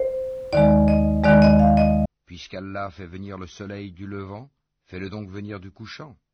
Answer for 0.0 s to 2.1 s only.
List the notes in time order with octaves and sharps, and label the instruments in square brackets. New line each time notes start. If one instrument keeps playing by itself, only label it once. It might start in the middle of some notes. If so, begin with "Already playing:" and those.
Already playing: [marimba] C5
D#2 D#3 G#3 D5
D#5
D#2 D#3 G#3 D5
D#5
F5
D#5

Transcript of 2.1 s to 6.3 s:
Puisqu'Allah fait venir le soleil du levant, fais-le donc venir du couchant.